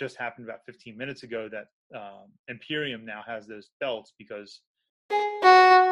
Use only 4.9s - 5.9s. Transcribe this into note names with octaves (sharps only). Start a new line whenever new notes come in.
G#4
F#4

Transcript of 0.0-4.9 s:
just happened about 15 minutes ago that um, Imperium now has those belts because